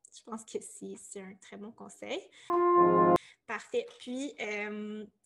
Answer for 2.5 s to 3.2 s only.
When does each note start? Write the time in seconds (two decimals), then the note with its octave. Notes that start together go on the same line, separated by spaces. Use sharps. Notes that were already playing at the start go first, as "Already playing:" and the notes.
Already playing: F4
2.76 G#1 G#2 F3 C4